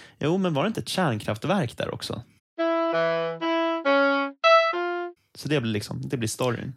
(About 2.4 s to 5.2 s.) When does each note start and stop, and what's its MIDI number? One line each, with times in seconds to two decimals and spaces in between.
2.59 2.93 64
2.93 3.33 52
3.42 3.78 64
3.85 4.25 61
4.44 4.70 76
4.73 5.06 65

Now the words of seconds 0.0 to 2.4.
jo men var det inte ett kärnkraftverk där också?